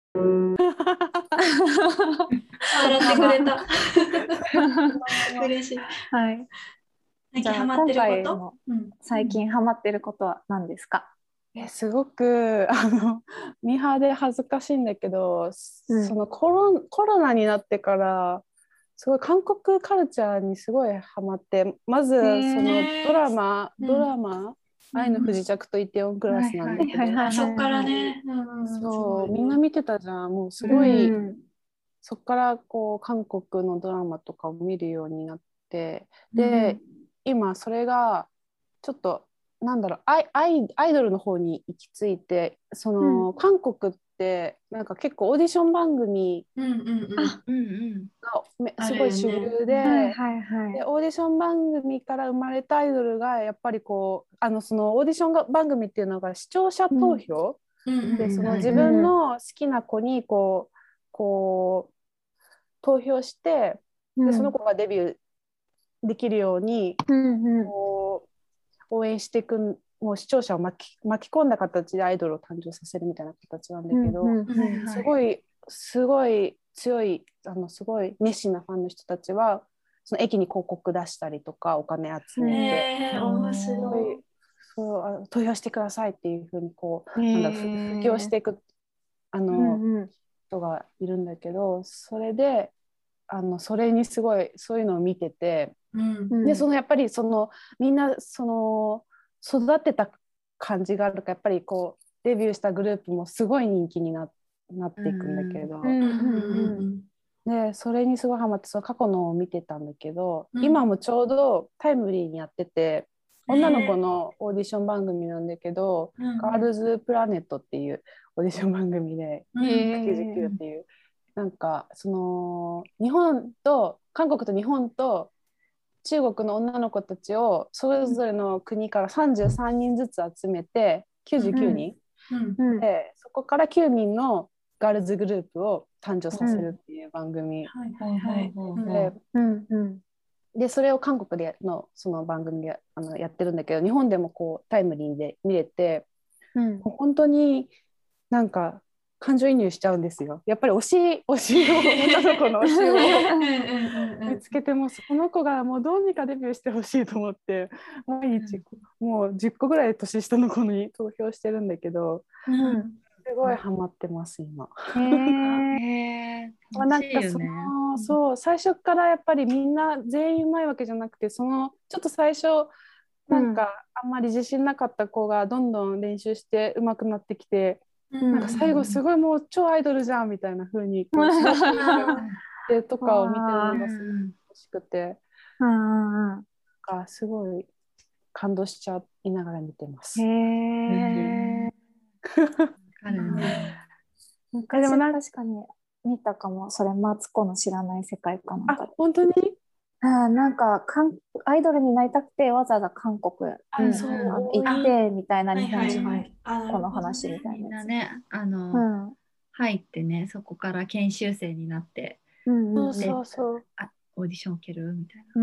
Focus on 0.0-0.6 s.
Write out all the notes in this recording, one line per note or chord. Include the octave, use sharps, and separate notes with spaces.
F#3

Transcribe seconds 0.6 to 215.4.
笑ってくれた。嬉しい。はい。最じゃあ近ハマってること？最近ハマってることは何ですか？えすごくあのミーハーで恥ずかしいんだけど、うんそのコロコロナになってからすごい韓国カルチャーにすごいハマってまずそー。のドラマ、うん。ドラマ「愛の不時着とイテウォンクラス」なんだけど、はいはいはいあそっからね。うんうんそうみんな見てたじゃん。もうすごい、うんそっからこう韓国のドラマとかを見るようになってで、今それがちょっとなんだろうアイアイアイドルの方に行き着いてその、韓国ってなんか結構オーディション番組。がすごい主流で,、はいはいはい。で。オーディション番組から生まれたアイドルがやっぱりこうあのそのオーディションが番組っていうのが視聴者投票、うんうんでそのはい。自分の好きな子にこうこう投票してでその子がデビューできるようにこう応援していくもう視聴者を巻き巻き込んだ形でアイドルを誕生させるみたいな形なんだけど、すごいすごい強いあのすごい熱心なファンの人たちはその駅に広告出したりとかお金集めて、面すご白い。いそうあ投票してくださいっていうふうにこう、なんだふ布教していくあの、うんうん。人がいるんだけどそれであのそれにすごいそういうのを見てて、うんうん。でそのやっぱりそのみんなその育ってた感じがあるからやっぱりこうデビューしたグループもすごい人気にななっていくんだけど、でそれにすごいハマってその過去のを見てたんだけど、うん。今もちょうどタイムリーにやってて女の子のオーディション番組なんだけど、うん。ガールズプラネットっていうオーディション番組でうん。へー99っていう、なんかその日本と韓国と日本と 中国の女の子たちをそれぞれの国から33人ずつ集めて99人、うんうん。でそこから9人のガールズグループを誕生させるっていう番組、でそれを韓国でのその番組であのやってるんだけど日本でもこうタイムリーで見れて本当になんか感情移入しちゃうんですよ。やっぱり推し推しの女の子の推しを 見つけてもこの子がもうどうにかデビューしてほしいと思って毎日 もう10個ぐらい年下の子に投票してるんだけどうんすごいハマってます今。へーへえ まあ、なんかそ。のそう最初からやっぱりみんな全員うまいわけじゃなくてそのちょっと最初なんかあんまり自信なかった子がどんどん練習してうまくなってきて、うんなんか最後すごいもう超アイドルじゃんみたいな風に こう育ってとかを見てるのがすごい楽しくてなんかすごい感動しちゃいながら見てます。へえ。わかるね。昔でも確かに見たかも。それ、マツコの知らない世界かなんあか。本当に？あなんかかん、アイドルになりたくて、わざわざ韓国にあそうあの行って、みたいな日本人この話みたいなね、あうの、ん。入ってね、そこから研修生になって、うんうんそうそうそう。オーディション受けるみたいな。